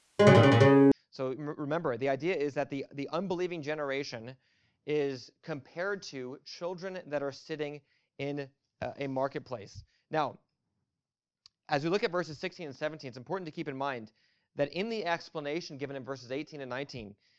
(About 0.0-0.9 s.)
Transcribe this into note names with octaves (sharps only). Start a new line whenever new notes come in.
G#3
C#3 F#3
A#2 D#3
C#3
A#2
C#3